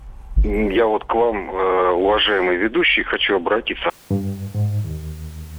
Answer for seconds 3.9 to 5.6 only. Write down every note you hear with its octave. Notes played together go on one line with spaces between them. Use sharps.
G2
G#2
D#2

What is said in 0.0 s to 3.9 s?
я вот к вам, э, уважаемый ведущий, хочу обратиться.